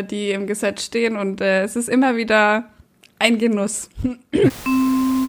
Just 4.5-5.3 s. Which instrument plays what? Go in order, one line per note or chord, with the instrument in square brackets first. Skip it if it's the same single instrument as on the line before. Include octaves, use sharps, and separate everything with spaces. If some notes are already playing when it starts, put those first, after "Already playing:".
[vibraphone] C4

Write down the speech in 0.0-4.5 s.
die im Gesetz stehen und äh, es ist immer wieder ein Genuss.